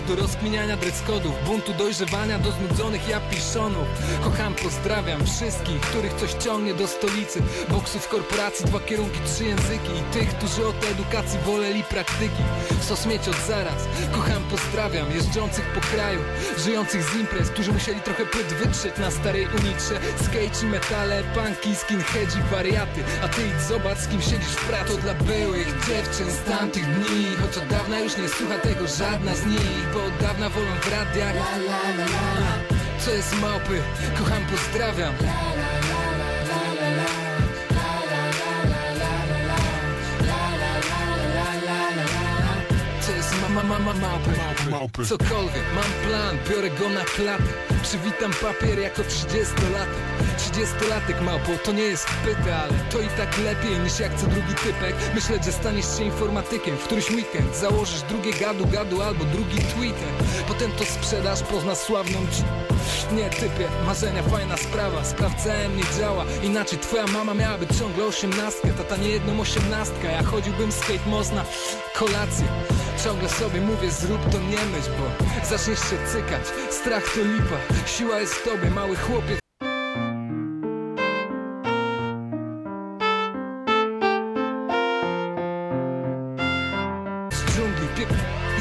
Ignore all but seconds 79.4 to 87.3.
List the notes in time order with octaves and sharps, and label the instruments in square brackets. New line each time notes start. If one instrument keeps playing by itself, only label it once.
[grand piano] C4 [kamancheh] D5
[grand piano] A#2
D#3
A3
[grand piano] G3 [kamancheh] C5
[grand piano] C4
[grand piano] A#2 [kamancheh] A#4
[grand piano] A#2
D#4
G3
[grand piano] G3 [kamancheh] A4
[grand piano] C4
[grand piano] A3 [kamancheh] A4
[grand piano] A3 [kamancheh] G4
[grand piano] C4 [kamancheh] A4
[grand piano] F4 [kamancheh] A#4
[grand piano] F3
F3
C3
C3
[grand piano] F2 [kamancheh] F5
[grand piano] G3
G3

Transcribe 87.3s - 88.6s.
z dżungli, piek i